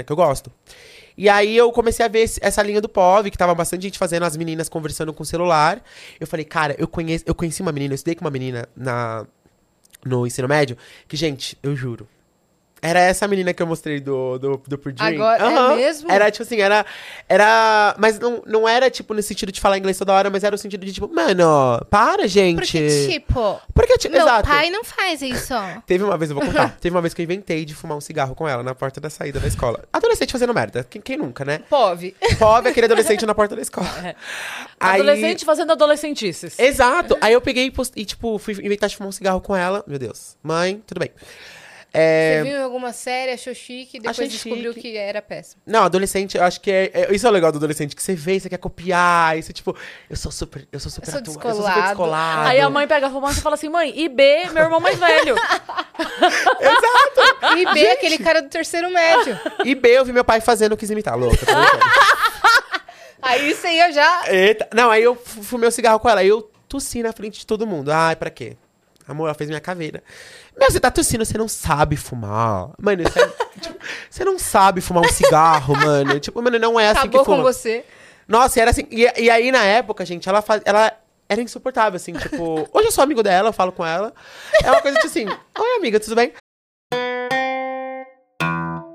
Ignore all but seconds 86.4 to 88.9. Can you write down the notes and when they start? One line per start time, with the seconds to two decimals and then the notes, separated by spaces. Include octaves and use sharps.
86.92 B3
87.31 C4
88.40 E2